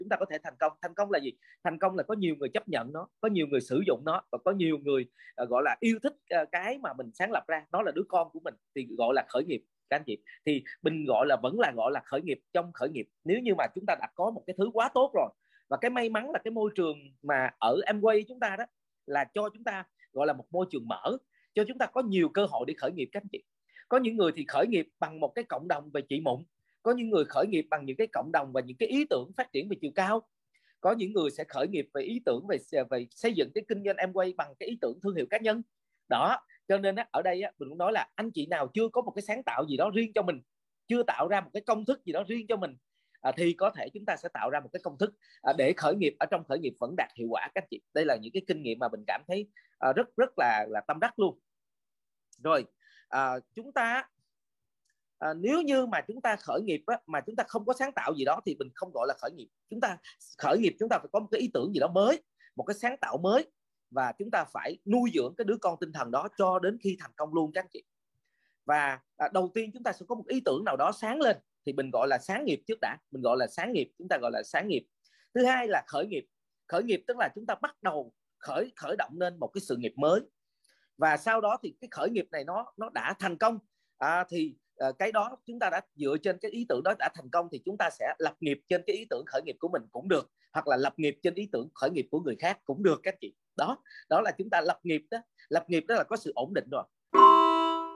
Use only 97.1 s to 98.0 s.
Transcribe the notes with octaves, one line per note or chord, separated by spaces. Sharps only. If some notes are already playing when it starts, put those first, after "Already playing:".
E4 G4 C6